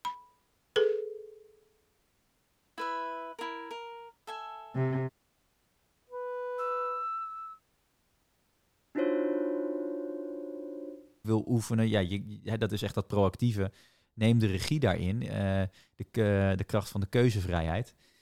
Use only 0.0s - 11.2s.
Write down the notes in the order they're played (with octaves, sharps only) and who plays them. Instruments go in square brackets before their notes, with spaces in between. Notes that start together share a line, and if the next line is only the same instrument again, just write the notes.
[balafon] B5
G#4 A4 B4
[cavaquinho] E4 B4 E5
E4 A#4
A#4
A4 E5 G#5
[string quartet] C3
[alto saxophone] B4
[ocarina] E6
[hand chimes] D4 D#4 F4 F#4 C5 C#5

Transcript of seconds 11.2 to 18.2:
wil oefenen. Ja, je, dat is echt dat proactieve. Neem de regie daarin. eh, de, de kracht van de keuzevrijheid.